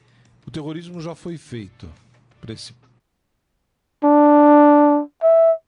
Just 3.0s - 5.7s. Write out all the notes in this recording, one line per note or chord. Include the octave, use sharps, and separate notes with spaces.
D4
E5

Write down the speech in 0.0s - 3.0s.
o terrorismo já foi feito. Esse,